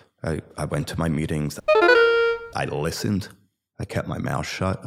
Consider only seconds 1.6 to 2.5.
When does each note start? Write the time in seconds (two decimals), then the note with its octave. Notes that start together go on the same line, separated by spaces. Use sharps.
1.68 D#5
1.75 A4
1.82 F4
1.88 B4
1.95 A#4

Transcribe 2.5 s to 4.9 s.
I listened. I kept my mouth shut.